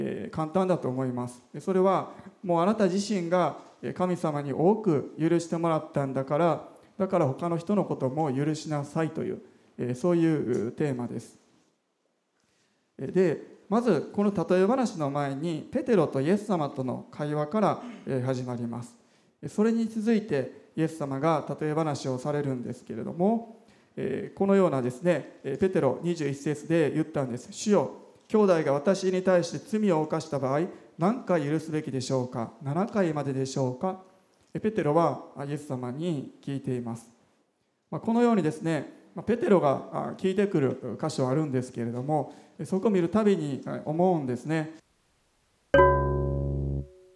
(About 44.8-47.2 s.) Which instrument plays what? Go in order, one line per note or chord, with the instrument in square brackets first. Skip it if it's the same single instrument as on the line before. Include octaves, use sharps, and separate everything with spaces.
[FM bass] C#2 [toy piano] F#4 C#5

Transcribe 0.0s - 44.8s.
簡単だと思います。それはもうあなた自身が神様に多く許してもらったんだからだから他の人のことも許しなさいというそういうテーマです。でまずこの例え話の前にペテロとイエス様との会話から始まります。それに続いてイエス様が例え話をされるんですけれども このようなですねペテロ21節で言ったんです。主よ兄弟が私に対して罪を犯した場合 何回許すべきでしょうか？7回まででしょうか？ペテロはイエス様に聞いています。このようにですねペテロが聞いてくる箇所あるんですけれどもそこを見るたびに思うんですね。